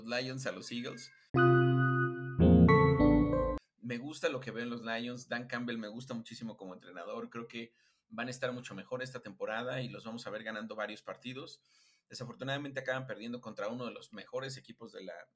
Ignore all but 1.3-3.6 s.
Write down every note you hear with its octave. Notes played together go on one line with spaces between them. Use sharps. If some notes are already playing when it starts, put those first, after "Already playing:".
C3 F4 D#6 F#6
E2 A2 F3 G#3 A#3 C4
C#3 A4 C#6 B6
A1 B3 D4
C5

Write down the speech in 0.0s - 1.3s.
Lions a los Eagles.